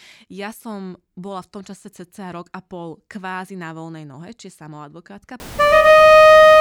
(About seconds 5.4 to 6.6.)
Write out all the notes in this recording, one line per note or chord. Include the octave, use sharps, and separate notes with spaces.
D5
D#5
D#5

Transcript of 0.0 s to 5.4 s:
Ja som bola v tom čase cca rok a pol kvázi na voľnej nohe, čiže samoadvokátka.